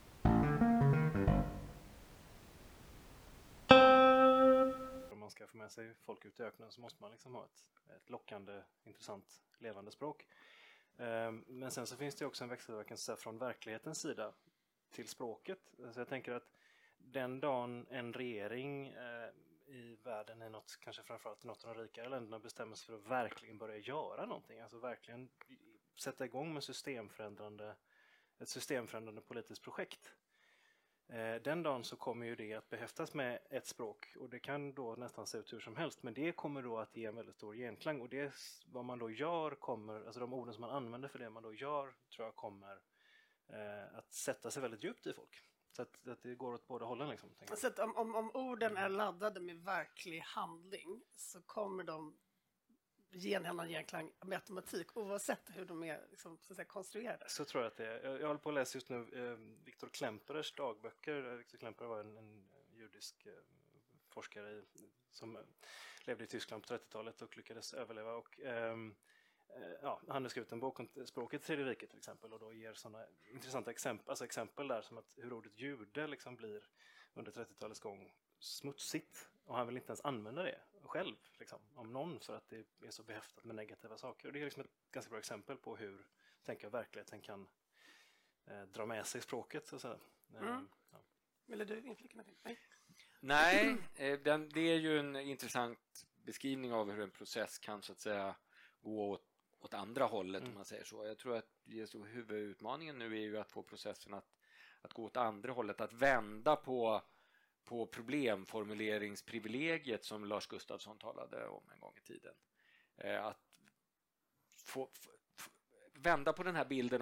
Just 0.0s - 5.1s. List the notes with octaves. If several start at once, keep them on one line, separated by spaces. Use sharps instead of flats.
A1
D3
A#3
C#3
D#3
G2
G1
C4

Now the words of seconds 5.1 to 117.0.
Om man ska få med sig folk ut i öknen så måste man liksom ha ett, ett lockande, intressant, levande språk. Ehm, men sen så finns det också en växelverkan från verklighetens sida till språket. Så jag tänker att den dagen en regering eh, i världen, i något, kanske framförallt i något av de rikare länderna, bestämmer sig för att verkligen börja göra någonting, alltså verkligen sätta igång med systemförändrande, ett systemförändrande politiskt projekt Eh, den dagen så kommer ju det att behäftas med ett språk och det kan då nästan se ut hur som helst men det kommer då att ge en väldigt stor genklang och det vad man då gör kommer, alltså de orden som man använder för det man då gör tror jag kommer eh, att sätta sig väldigt djupt i folk. Så att, att det går åt båda hållen. Liksom, så om, om, om orden är laddade med verklig handling så kommer de genhämna genklang med automatik oavsett hur de är liksom, så att säga, konstruerade. Så tror jag att det är. Jag, jag håller på att läsa just nu eh, Viktor Klemperers dagböcker. Eh, Viktor Klemperer var en, en judisk eh, forskare i, som eh, levde i Tyskland på 30-talet och lyckades överleva. Och, ehm, eh, ja, han har skrivit en bok om språket i Tredje riket till exempel och då ger sådana intressanta exempel, alltså exempel där som att hur ordet jude liksom blir under 30-talets gång smutsigt och han vill inte ens använda det själv liksom, om någon för att det är så behäftat med negativa saker. Och det är liksom ett ganska bra exempel på hur tänker jag, verkligheten kan eh, dra med sig språket. Så att säga. Mm. Eh, ja. Ville du inflika någonting? Nej. Nej, eh, den, det är ju en intressant beskrivning av hur en process kan så att säga gå åt, åt andra hållet Mm. om man säger så. Jag tror att huvudutmaningen nu är ju att få processen att, att gå åt andra hållet, att vända på, på problemformuleringsprivilegiet som Lars Gustafsson talade om en gång i tiden. Eh, att få, få, vända på den här bilden